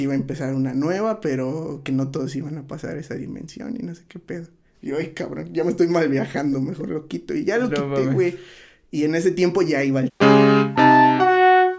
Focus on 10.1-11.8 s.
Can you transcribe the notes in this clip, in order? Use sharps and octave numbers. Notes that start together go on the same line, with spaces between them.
C#3 G#3 G4
C3 D#4 A5
F#4 F#5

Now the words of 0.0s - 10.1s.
iba a empezar una nueva, pero que no todos iban a pasar esa dimensión y no sé qué pedo. Y yo, ay, cabrón, ya me estoy mal viajando, mejor lo quito. Y ya lo No quité, güey. Y en ese tiempo ya iba al